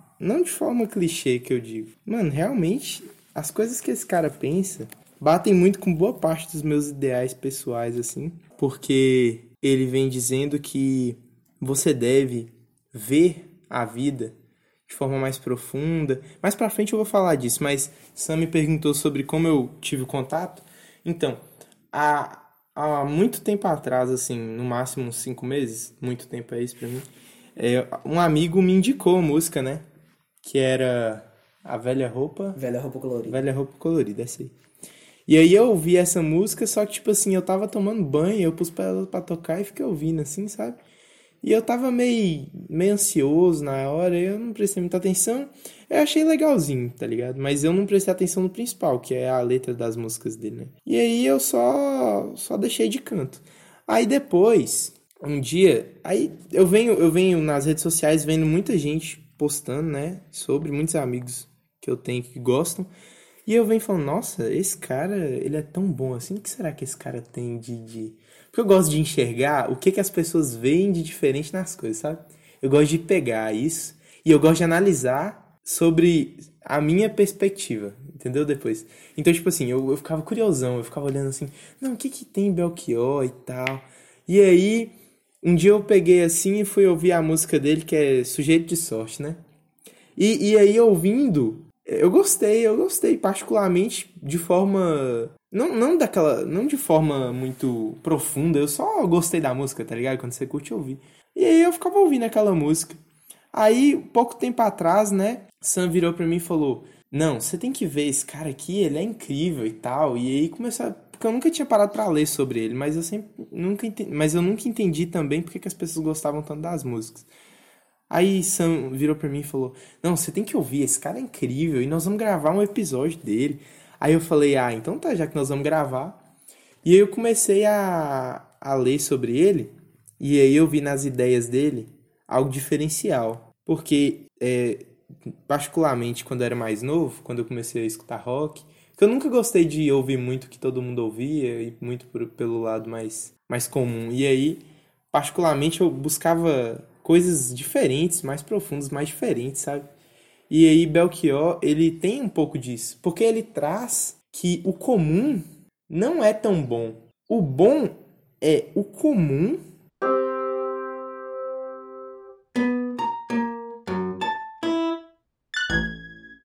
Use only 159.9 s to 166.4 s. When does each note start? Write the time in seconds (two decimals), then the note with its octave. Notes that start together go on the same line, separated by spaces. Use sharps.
160.02 C4 G4
162.56 B3
162.99 A#5
163.30 A#3
163.87 F#2
164.21 A5
164.63 E4
165.54 F#6 A6
165.70 A1 G#6